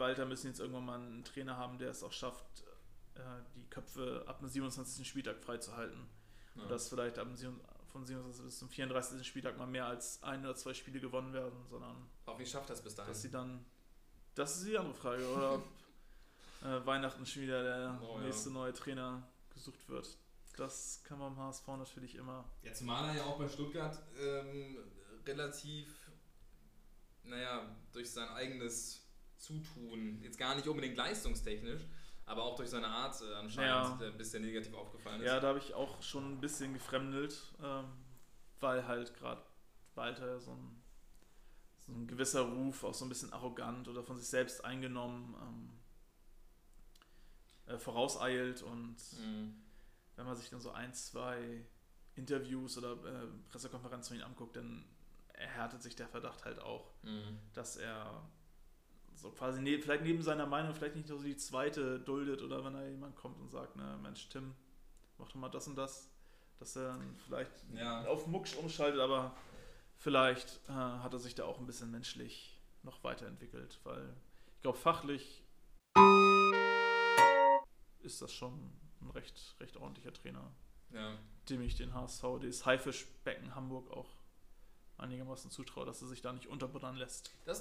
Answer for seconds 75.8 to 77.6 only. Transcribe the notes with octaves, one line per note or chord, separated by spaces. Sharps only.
G3 A5 B5 C6 D#6
A#4
C#4 A#5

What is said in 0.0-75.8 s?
Walter müssen jetzt irgendwann mal einen Trainer haben, der es auch schafft, äh, die Köpfe ab dem 27. Spieltag freizuhalten. Ja. Und dass vielleicht ab dem, von 27. bis zum 34. Spieltag mal mehr als ein oder zwei Spiele gewonnen werden, sondern. Hoffentlich schafft das bis dahin. Dass sie dann. Das ist die andere Frage, oder ob äh, Weihnachten schon wieder der oh, nächste ja. neue Trainer gesucht wird. Das kann man beim HSV natürlich immer. Ja, zumal er ja auch bei Stuttgart ähm, relativ, naja, durch sein eigenes Zutun, jetzt gar nicht unbedingt leistungstechnisch, aber auch durch seine Art äh, anscheinend ja. ein bisschen negativ aufgefallen ist. Ja, da habe ich auch schon ein bisschen gefremdelt, ähm, weil halt gerade Walter so ein, so ein gewisser Ruf, auch so ein bisschen arrogant oder von sich selbst eingenommen ähm, äh, vorauseilt und mhm. wenn man sich dann so ein, zwei Interviews oder äh, Pressekonferenzen von ihm anguckt, dann erhärtet sich der Verdacht halt auch, mhm. dass er so quasi ne, vielleicht neben seiner Meinung vielleicht nicht nur so die zweite duldet oder wenn da jemand kommt und sagt, ne, Mensch, Tim, mach doch mal das und das, dass er dann vielleicht ja. auf Mucksch umschaltet, aber vielleicht äh, hat er sich da auch ein bisschen menschlich noch weiterentwickelt, weil ich glaube, fachlich